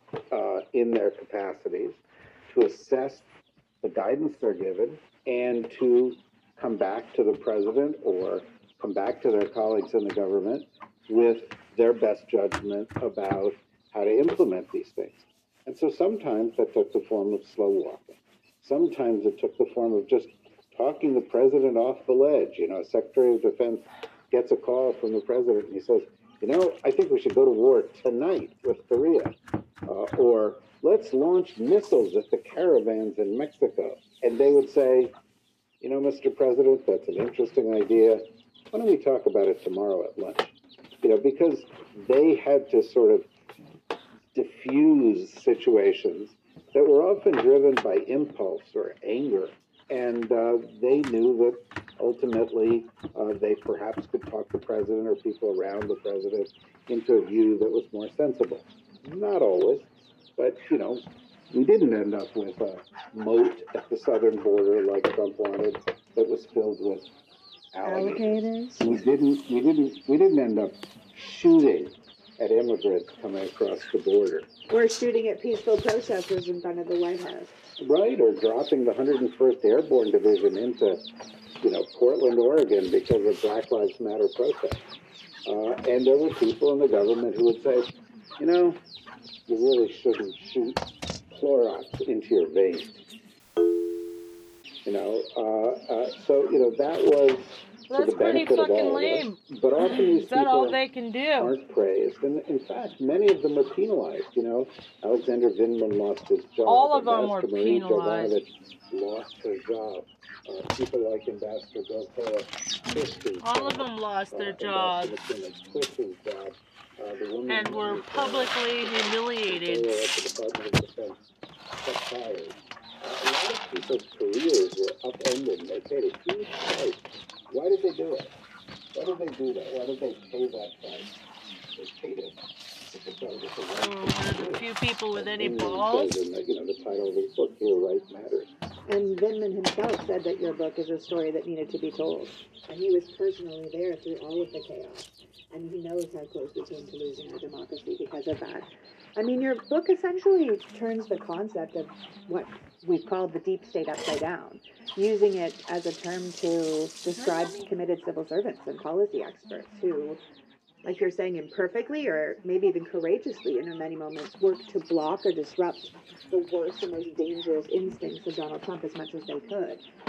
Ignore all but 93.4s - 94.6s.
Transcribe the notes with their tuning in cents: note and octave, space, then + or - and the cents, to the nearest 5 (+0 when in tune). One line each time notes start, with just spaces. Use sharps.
F4 -25 A4 -30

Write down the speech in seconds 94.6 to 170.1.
You know, uh, uh, so you know that was that's pretty fucking lame. But often these Is that all they can do? aren't praised, and in fact, many of them are penalized. You know, Alexander Vindman lost his job. All of them were penalized. Lost her job. Uh, people like Ambassador Bill Taylor, All of them lost their jobs. job. Uh, and were publicly humiliated. A lot of people's careers were upended. They paid a huge price. Why did they do it? Why did they do that? Why did they pay that price? They paid it. Oh, a few people with any balls. you know, the title of his book, Here, Right Matters. And Vindman himself said that your book is a story that needed to be told. And he was personally there through all of the chaos. And he knows how close we came to losing our democracy because of that. I mean, your book essentially turns the concept of what we've called the deep state upside down, using it as a term to describe committed civil servants and policy experts who like you're saying, imperfectly or maybe even courageously in many moments, work to block or disrupt the worst and most dangerous instincts of Donald Trump as much as they could.